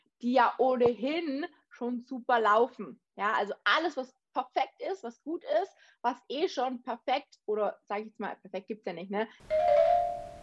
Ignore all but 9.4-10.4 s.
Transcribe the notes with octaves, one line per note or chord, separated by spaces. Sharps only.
D#5
F5
D5
E5
F5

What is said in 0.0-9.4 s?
die ja ohnehin schon super laufen. Ja, also alles, was perfekt ist, was gut ist, was eh schon perfekt oder sage ich jetzt mal, perfekt gibt es ja nicht, ne?